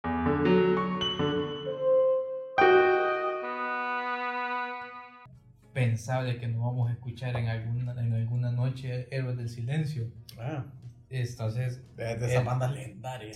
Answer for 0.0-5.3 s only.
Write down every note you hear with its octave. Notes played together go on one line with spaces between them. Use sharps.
E2
D3
F#3
C#6
F#7
D3
C5
F#4 D#5 G5
B3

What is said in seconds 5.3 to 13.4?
es impensable que no vamos a escuchar en alguna, en alguna noche Héroes del Silencio. Ah, Entonces, de, de esas El- bandas legendarias.